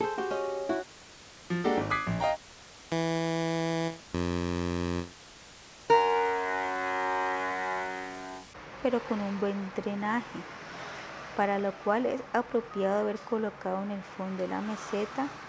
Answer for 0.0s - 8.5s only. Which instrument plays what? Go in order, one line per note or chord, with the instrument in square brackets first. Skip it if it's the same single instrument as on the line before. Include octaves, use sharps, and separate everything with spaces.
[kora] G#4 C5 [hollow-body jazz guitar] A4
[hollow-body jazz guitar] F#4 G4
[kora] C#4 D#5
[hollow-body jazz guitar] E4 [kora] F#4
[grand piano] F3
G#3 A#3 D4 F#4 G4 A4
G#1
D6 D#6 F#6 G#6 B6 C7
A#1
D#5 F5 G5 A#5
[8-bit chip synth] E3
F2
[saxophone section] F#2 [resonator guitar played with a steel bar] A#4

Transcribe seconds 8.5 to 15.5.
pero con un buen drenaje, para lo cual es apropiado haber colocado en el fondo de la meseta